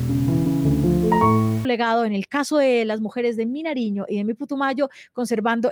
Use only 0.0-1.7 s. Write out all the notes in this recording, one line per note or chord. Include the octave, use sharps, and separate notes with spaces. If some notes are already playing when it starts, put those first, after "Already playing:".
Already playing: E1
C#3
E3
C#3
D2
F3
A3
A#5
A2 C#6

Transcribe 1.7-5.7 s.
legado, en el caso de las mujeres de mi Nariño y de mi Putumayo, conservando